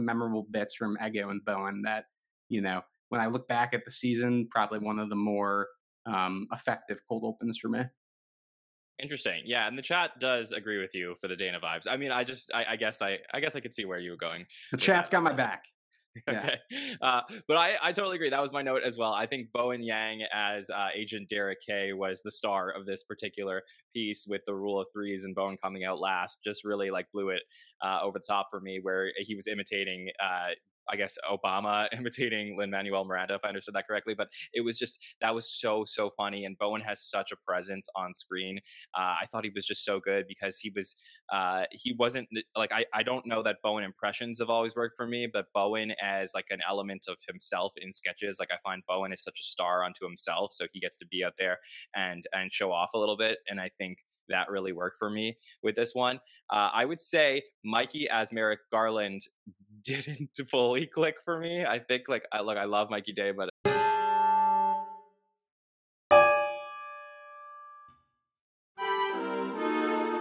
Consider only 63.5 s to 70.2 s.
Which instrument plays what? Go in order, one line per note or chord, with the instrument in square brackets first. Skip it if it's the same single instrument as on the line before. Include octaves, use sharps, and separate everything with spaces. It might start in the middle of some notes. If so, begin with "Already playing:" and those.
[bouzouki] G3 D4 [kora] G#4
[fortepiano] D5 G#5
[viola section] G4 A4 G5 B5
G3 C4 E4 A#4
A#3 D#4 F4 F#4 G#4 A4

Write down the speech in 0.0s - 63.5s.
memorable bits from Ego and Bowen that, you know, when I look back at the season, probably one of the more um, effective cold opens for me. Interesting, yeah, and the chat does agree with you for the Dana vibes. I mean, I just, I, I guess, I, I guess I could see where you were going. The chat's that. got my back. okay. Uh, but I, I totally agree. That was my note as well. I think Bowen Yang as uh, Agent Derek K was the star of this particular piece with the rule of threes and Bowen coming out last. Just really like blew it uh, over the top for me, where he was imitating uh, I guess Obama imitating Lin Manuel Miranda, if I understood that correctly. But it was just that was so so funny, and Bowen has such a presence on screen. Uh, I thought he was just so good because he was uh, he wasn't like I I don't know that Bowen impressions have always worked for me, but Bowen as like an element of himself in sketches, like I find Bowen is such a star unto himself, so he gets to be out there and and show off a little bit, and I think that really worked for me with this one. Uh, I would say Mikey as Merrick Garland didn't fully click for me. I think like I look, I love Mikey Day, but